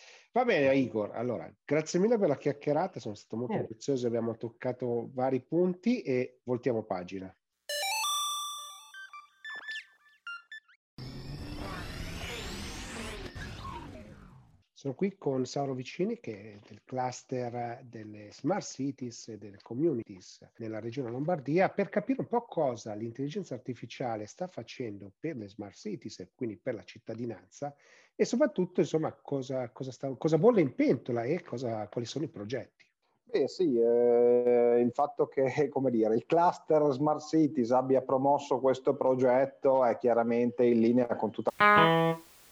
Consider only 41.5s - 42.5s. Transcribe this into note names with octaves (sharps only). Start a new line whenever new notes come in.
G#3
E3